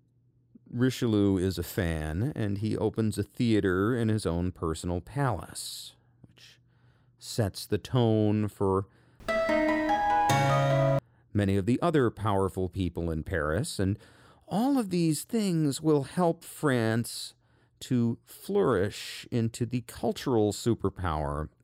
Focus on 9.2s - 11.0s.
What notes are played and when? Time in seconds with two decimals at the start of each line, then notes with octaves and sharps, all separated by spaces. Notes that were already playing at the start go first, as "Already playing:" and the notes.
9.28 E5
9.49 D#4
9.68 B5
9.89 G#5
10.10 B4
10.29 C#3 A#5
10.49 D#5
10.70 E4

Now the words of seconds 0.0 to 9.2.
Richelieu is a fan, and he opens a theater in his own personal palace, which sets the tone for